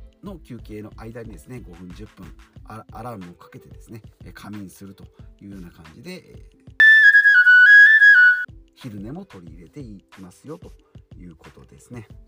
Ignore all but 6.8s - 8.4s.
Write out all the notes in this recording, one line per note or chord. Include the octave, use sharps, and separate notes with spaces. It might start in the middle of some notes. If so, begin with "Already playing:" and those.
Already playing: A6
G#6
G#6
G#6
F#6
F#6
G#6
A6
G#6
F#6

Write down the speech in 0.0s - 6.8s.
の休憩の間にですね5分10分 アラームをかけてですね仮眠するというような感じで